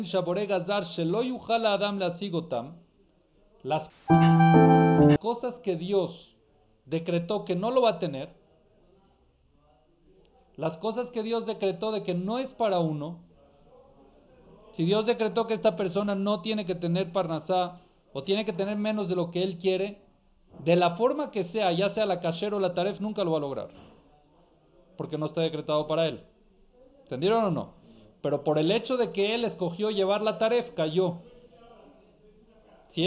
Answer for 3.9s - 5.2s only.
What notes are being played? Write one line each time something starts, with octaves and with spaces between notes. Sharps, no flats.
E3 G5
G5
C4 E4 A4
G5
D3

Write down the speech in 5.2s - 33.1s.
cosas que Dios decretó que no lo va a tener, las cosas que Dios decretó de que no es para uno, si Dios decretó que esta persona no tiene que tener parnasá o tiene que tener menos de lo que él quiere, de la forma que sea, ya sea la kasher o la taref, nunca lo va a lograr. Porque no está decretado para él. ¿Entendieron o no? Pero por el hecho de que él escogió llevar la taref, cayó. Si